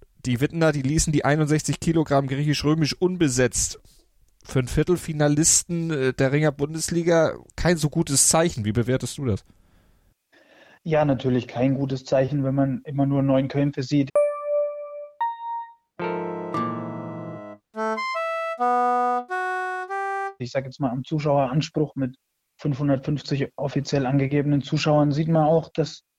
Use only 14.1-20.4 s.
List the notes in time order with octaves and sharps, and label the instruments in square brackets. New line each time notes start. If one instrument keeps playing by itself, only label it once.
[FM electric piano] D5
A#5
[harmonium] G#2 G#3 E5 [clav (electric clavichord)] F3 A4 A#4
[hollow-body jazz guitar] A#2 E3 [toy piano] D6
[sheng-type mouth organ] A3
C6
E5
B3
F#4
G4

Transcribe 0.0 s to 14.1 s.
die Wittener, die ließen die 61 Kilogramm griechisch-römisch unbesetzt für einen Viertelfinalisten äh, der Ringer Bundesliga kein so gutes Zeichen. Wie bewertest du das? Ja, natürlich kein gutes Zeichen, wenn man immer nur neun Kämpfe sieht.